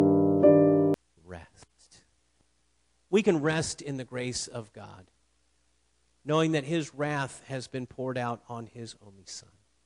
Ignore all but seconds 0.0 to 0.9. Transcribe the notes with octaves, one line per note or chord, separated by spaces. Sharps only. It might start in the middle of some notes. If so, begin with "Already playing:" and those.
Already playing: G2 D#3 G3
G2 D#3 G3 D5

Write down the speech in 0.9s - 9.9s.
rest. We can rest in the grace of God knowing that his wrath has been poured out on his only Son,